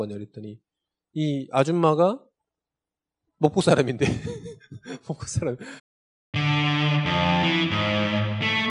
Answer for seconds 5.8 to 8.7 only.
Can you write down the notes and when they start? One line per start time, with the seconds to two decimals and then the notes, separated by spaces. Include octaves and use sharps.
6.35 D3
7.05 F2
7.42 E3
7.71 G#2
8.42 A3